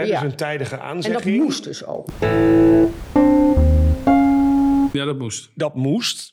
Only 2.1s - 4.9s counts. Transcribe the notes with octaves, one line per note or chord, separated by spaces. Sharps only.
D2 A2 E3
C4 D4
D#2
C#4 F5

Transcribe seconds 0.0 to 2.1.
Ja. Dus een tijdige aanzegging. En dat moest dus ook.